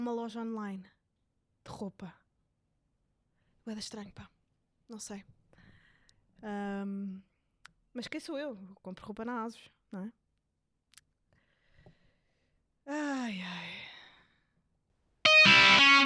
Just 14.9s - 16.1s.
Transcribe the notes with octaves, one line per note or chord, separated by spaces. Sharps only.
D#5
G3 E4
C#4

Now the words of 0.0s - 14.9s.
uma loja online de roupa. É estranho, pá. Não sei. Ahm, mas quem sou eu? Eu compro roupa na Asos, não é? Ai, ai.